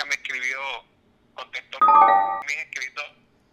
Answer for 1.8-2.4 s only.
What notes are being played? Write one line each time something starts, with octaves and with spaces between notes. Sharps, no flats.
D#6
A5
D6
G5
F5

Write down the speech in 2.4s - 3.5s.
mis escritos